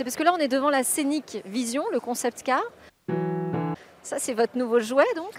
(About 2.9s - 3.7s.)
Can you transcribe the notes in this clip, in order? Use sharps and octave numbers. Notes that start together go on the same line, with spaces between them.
E3 F#3
D3 E3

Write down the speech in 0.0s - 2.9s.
Parce que là, on est devant la scénique Vision, le concept car.